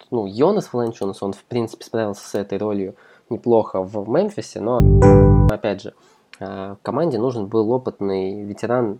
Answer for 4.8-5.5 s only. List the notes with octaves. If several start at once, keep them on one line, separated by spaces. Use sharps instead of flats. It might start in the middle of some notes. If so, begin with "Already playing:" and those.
Already playing: A1 G2 D3 G4
A1 G2 D3 G4 B4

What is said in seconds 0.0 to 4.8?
ну, Йонас Валанчунас, он, в принципе, справился с этой ролью неплохо в Мемфисе, но,